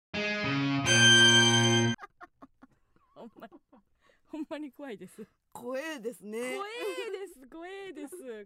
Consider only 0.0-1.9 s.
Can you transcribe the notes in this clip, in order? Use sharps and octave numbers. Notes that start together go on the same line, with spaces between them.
G#3
C#3
A#2 G6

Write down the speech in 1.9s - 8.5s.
ほんまにほんまに怖いです。怖えです怖ねいです怖いです。